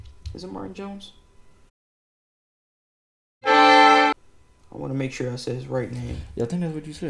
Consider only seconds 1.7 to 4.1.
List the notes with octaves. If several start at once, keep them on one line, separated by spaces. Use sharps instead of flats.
D4 A4 C5 G5